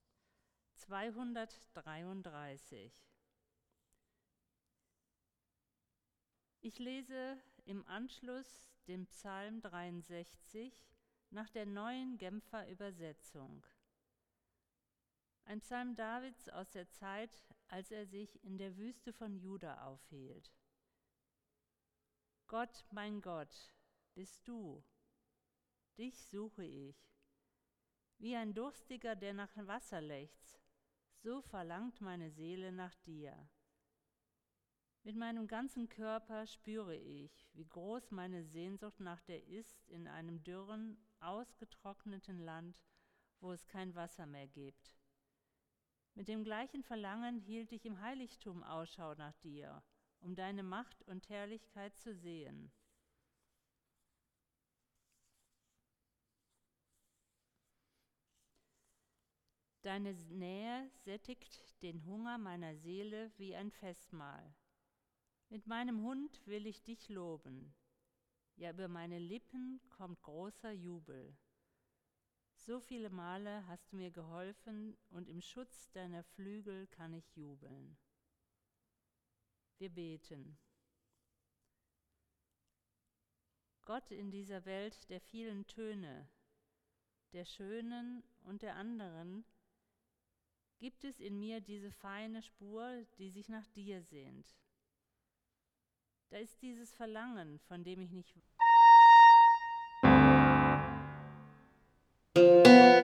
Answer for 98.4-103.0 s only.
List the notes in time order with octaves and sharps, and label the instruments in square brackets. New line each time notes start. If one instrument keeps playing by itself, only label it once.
[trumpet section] A#5
[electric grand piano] D2 G2 C4
[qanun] F3
[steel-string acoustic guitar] B3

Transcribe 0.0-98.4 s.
233. Ich lese im Anschluss den Psalm 63 nach der neuen Genfer Übersetzung. Ein Psalm Davids aus der Zeit, als er sich in der Wüste von Juda aufhielt. Gott, mein Gott, bist du. Dich suche ich. Wie ein Durstiger, der nach Wasser lechzt, so verlangt meine Seele nach dir. Mit meinem ganzen Körper spüre ich, wie groß meine Sehnsucht nach der ist in einem dürren, ausgetrockneten Land, wo es kein Wasser mehr gibt. Mit dem gleichen Verlangen hielt ich im Heiligtum Ausschau nach dir, um deine Macht und Herrlichkeit zu sehen. Deine Nähe sättigt den Hunger meiner Seele wie ein Festmahl. Mit meinem Hund will ich dich loben. Ja, über meine Lippen kommt großer Jubel. So viele Male hast du mir geholfen und im Schutz deiner Flügel kann ich jubeln. Wir beten. Gott in dieser Welt der vielen Töne, der schönen und der anderen, gibt es in mir diese feine Spur, die sich nach dir sehnt. Da ist dieses Verlangen, von dem ich nicht